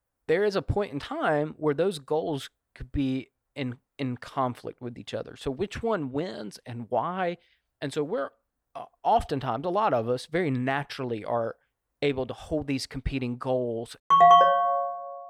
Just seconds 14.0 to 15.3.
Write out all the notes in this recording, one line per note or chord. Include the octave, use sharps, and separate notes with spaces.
C#6
F5
C#6
C#5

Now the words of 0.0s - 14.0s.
there is a point in time where those goals could be in in conflict with each other. So which one wins and why? And so we're uh, oftentimes a lot of us very naturally are able to hold these competing goals.